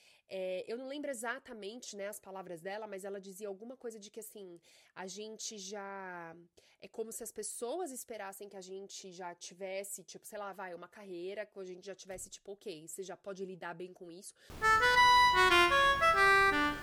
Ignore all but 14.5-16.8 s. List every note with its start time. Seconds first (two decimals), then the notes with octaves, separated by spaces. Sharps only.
14.63 A4
14.81 B4
14.96 B5
15.36 F#4
15.50 F4
15.71 C#5
16.02 E5
16.16 G4
16.52 D4